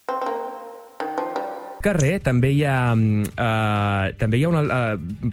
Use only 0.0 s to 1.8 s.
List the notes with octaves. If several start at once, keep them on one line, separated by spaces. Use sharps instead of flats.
C4
C4
A#3
D#3
F3
G3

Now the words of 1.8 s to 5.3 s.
carrer també hi ha uh, també hi ha una, uh,